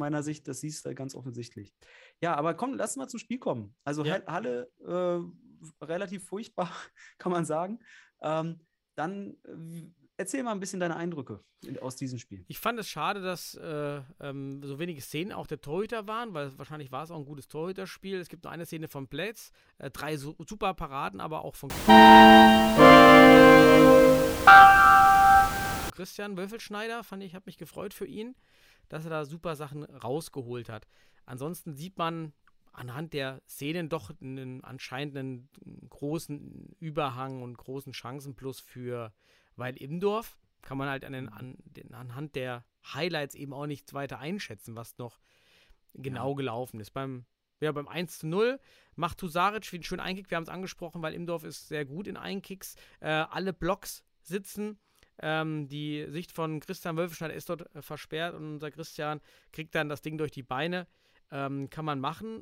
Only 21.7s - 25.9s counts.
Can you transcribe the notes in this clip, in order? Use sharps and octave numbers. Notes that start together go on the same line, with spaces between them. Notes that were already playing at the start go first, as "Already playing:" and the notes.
A3 E4 G5 A#5
D#3 C4 D5 F5 C6
C5
G5 D6 E6 F6 G6